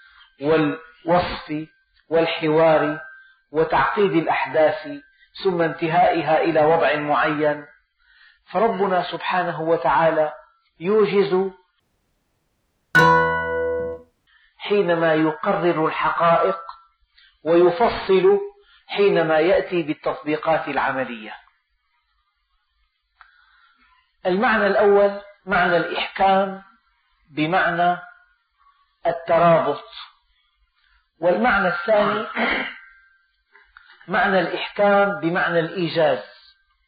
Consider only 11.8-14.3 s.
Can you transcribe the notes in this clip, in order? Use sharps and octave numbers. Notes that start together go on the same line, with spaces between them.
E2 B4 F#6